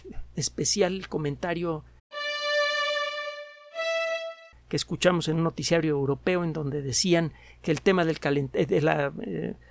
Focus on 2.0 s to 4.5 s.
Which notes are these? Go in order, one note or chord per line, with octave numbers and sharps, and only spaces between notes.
D5
E5